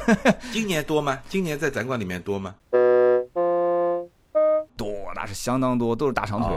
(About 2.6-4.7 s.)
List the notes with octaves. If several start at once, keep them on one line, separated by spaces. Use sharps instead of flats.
B2
F3
D#4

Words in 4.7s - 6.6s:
多，那是相当多，都是大长腿。